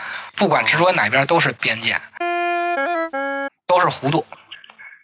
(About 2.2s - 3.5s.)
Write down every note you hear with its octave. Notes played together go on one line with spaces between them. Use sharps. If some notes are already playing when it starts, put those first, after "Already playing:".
Already playing: F4
C#4
F4
E4
C#4